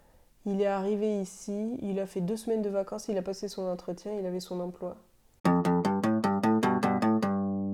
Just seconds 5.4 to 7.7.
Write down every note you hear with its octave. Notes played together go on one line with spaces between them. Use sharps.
F2
F2
G2
A2
G2
A2
G2 B2
G2 B2
A2
G2